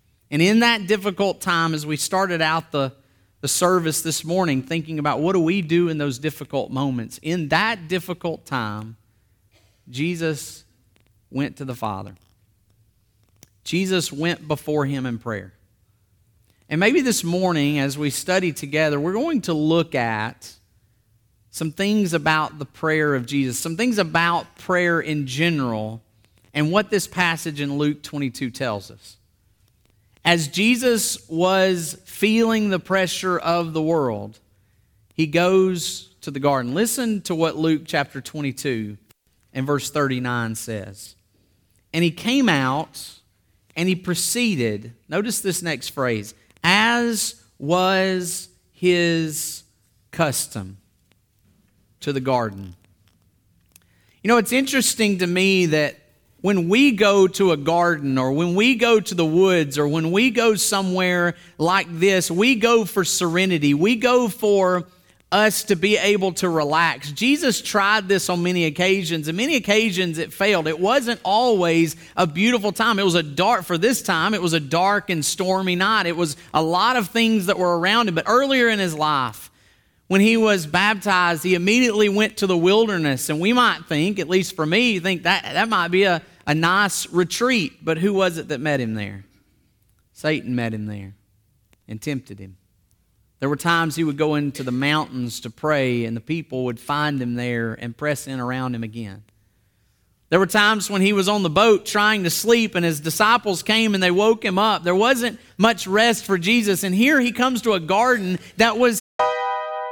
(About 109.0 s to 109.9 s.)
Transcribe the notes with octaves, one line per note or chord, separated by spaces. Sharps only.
B4 D#5 G5 B5 D#6